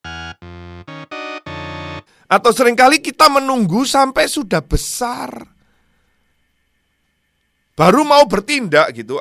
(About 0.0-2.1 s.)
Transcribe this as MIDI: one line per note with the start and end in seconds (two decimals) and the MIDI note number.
0.05 0.31 40
0.05 0.31 78
0.05 0.31 80
0.05 0.31 89
0.42 0.82 41
0.88 1.04 51
0.88 1.04 61
1.11 1.38 62
1.11 1.38 63
1.11 1.38 66
1.11 1.38 75
1.46 1.99 41
1.46 1.99 50
1.46 1.99 63
1.46 1.99 73
1.46 1.99 81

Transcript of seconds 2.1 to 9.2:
atau sering kali kita menunggu sampai sudah besar baru mau bertindak gitu.